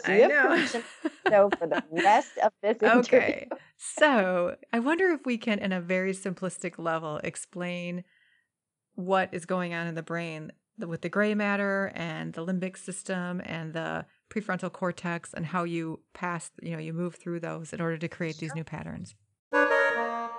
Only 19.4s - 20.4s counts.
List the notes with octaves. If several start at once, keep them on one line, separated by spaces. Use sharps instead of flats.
D4 B4 C#5
A#4 C#5 D#5
A#3